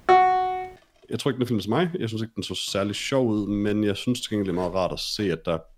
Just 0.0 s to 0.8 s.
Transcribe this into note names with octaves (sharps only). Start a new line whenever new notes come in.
F#4